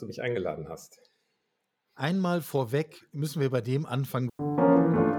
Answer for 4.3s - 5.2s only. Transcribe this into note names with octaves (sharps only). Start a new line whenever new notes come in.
D3
F3 A#3 C#4 F4
E3
A3 D4 F4